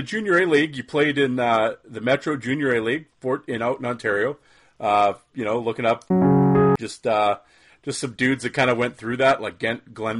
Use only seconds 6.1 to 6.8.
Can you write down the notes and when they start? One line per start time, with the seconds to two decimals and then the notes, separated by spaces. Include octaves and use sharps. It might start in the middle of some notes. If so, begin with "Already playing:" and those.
Already playing: F#3 C#4
6.22 C#3
6.55 G#4